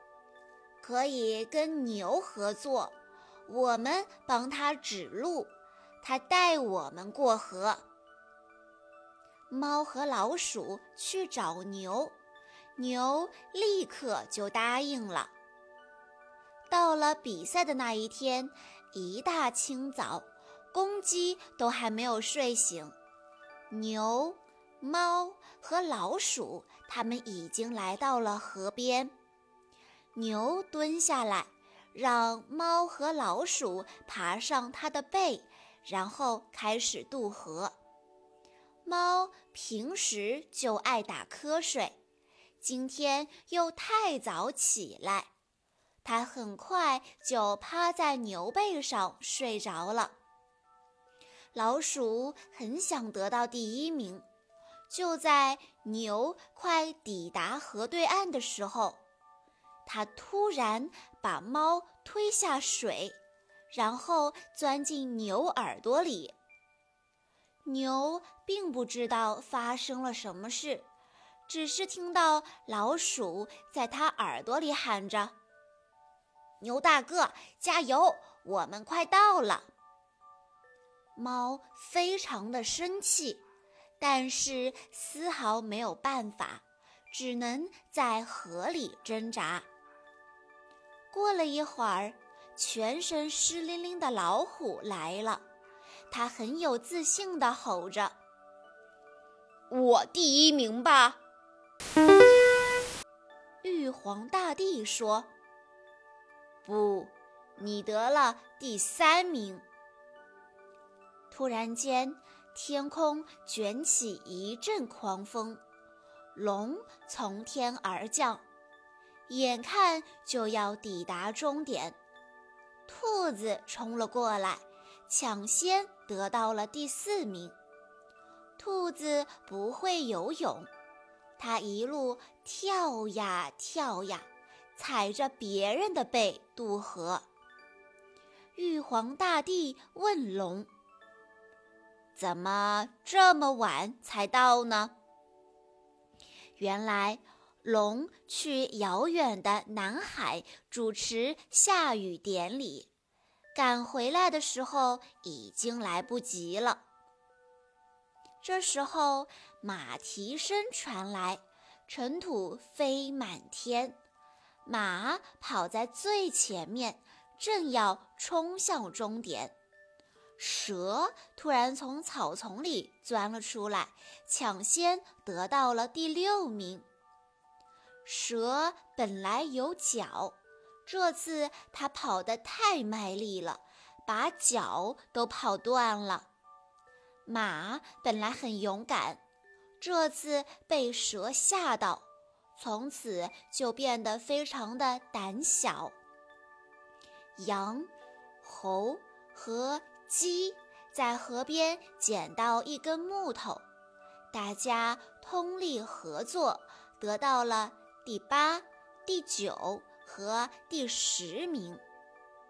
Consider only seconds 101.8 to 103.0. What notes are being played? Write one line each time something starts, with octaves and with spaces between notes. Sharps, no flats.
D#4
G4
B4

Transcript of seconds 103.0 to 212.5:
玉皇大帝说：“不，你得了第三名。”突然间，天空卷起一阵狂风，龙从天而降，眼看就要抵达终点。兔子冲了过来，抢先得到了第四名。兔子不会游泳。他一路跳呀跳呀，踩着别人的背渡河。玉皇大帝问龙：“怎么这么晚才到呢？原来，龙去遥远的南海主持下雨典礼，赶回来的时候已经来不及了。这时候，马蹄声传来，尘土飞满天，马跑在最前面，正要冲向终点。蛇突然从草丛里钻了出来，抢先得到了第六名。蛇本来有脚，这次它跑得太卖力了，把脚都跑断了。马本来很勇敢，这次被蛇吓到，从此就变得非常的胆小。羊、猴和。鸡在河边捡到一根木头，大家通力合作，得到了第八、第九和第十名。